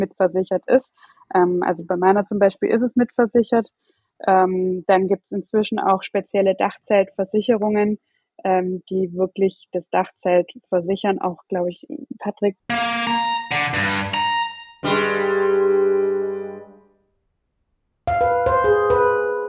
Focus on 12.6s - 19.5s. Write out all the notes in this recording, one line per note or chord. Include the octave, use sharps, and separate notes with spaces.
A#3
A#5
D3
G2
A#5
G2 G3 G#3
F5
B4
C5
G#4
B4